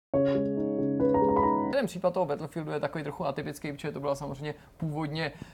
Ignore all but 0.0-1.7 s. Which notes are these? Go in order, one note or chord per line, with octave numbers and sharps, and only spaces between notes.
C#3 C#5
G#3
D#4
C#3
C#3 B4
A#5
G#3
A#5
B5
D#4 A#5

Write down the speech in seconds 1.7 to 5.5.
Jeden případ toho Battlefieldu je takový trochu atypický, protože to byla samozřejmě původně